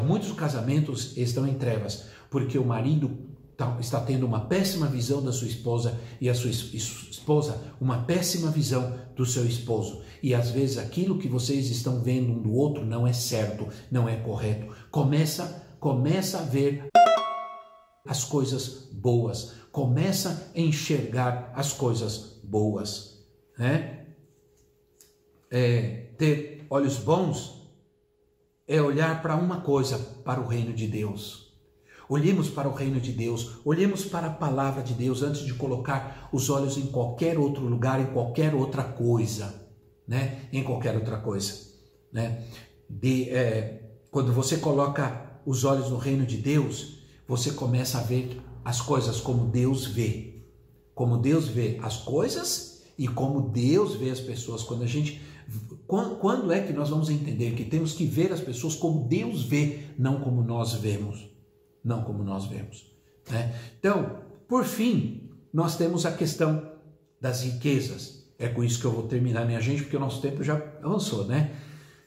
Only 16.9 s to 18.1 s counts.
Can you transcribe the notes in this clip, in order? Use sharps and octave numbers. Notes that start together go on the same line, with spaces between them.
F5
E5
C#6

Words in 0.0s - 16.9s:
muitos casamentos estão em trevas, porque o marido tá, está tendo uma péssima visão da sua esposa e a sua esposa uma péssima visão do seu esposo. E às vezes aquilo que vocês estão vendo um do outro não é certo, não é correto. Começa começa a ver